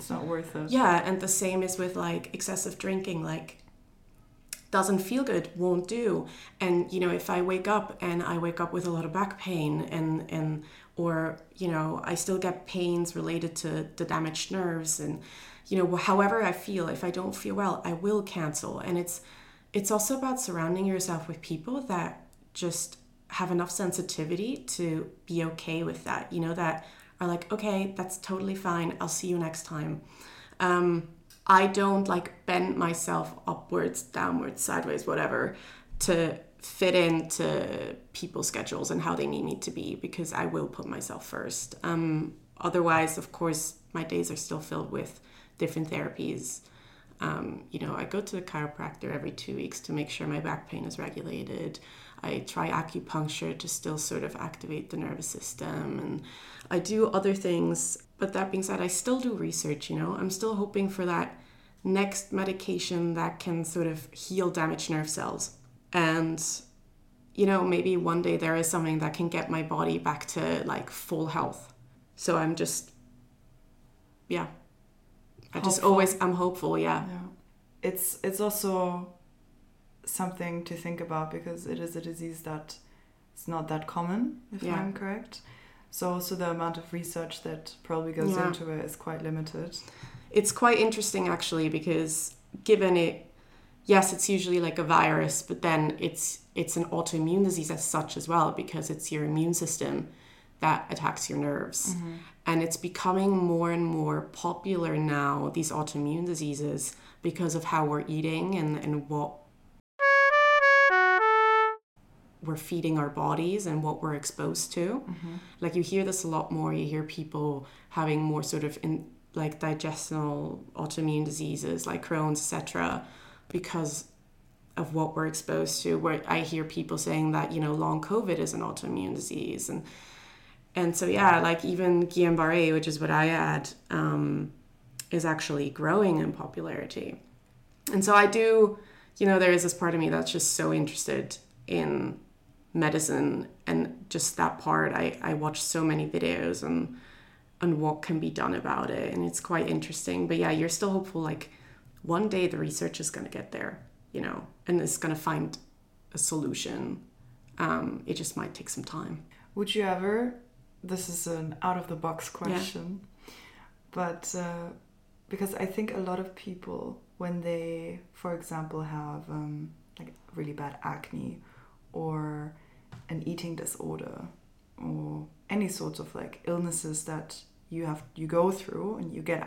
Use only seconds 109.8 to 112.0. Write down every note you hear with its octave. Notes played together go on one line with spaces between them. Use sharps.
C#5
D5
C#5
F#4
A4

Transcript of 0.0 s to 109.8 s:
It's not worth it. Yeah, and the same is with like excessive drinking. Like, doesn't feel good, won't do. And you know, if I wake up and I wake up with a lot of back pain, and and or you know, I still get pains related to the damaged nerves, and you know, however I feel, if I don't feel well, I will cancel. And it's it's also about surrounding yourself with people that just have enough sensitivity to be okay with that. You know, that are like, okay, that's totally fine. I'll see you next time. Um, I don't like bend myself upwards, downwards, sideways, whatever, to fit into people's schedules and how they need me to be because I will put myself first. Um, otherwise, of course, my days are still filled with different therapies. Um, you know, I go to the chiropractor every two weeks to make sure my back pain is regulated. I try acupuncture to still sort of activate the nervous system, and I do other things. But that being said, I still do research, you know, I'm still hoping for that next medication that can sort of heal damaged nerve cells. And, you know, maybe one day there is something that can get my body back to like full health. So I'm just, yeah. I just always, I'm hopeful, yeah. Yeah. It's it's also something to think about because it is a disease that it's not that common, if Yeah. I'm correct. So also the amount of research that probably goes Yeah. into it is quite limited. It's quite interesting actually because given it yes, it's usually like a virus, but then it's it's an autoimmune disease as such as well because it's your immune system that attacks your nerves. Mm-hmm. And it's becoming more and more popular now, these autoimmune diseases, because of how we're eating and, and what